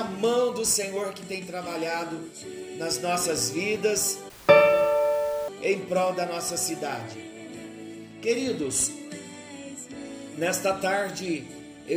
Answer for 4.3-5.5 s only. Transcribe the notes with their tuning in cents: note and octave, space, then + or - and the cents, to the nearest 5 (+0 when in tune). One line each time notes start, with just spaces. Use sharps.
A4 +30 D5 +0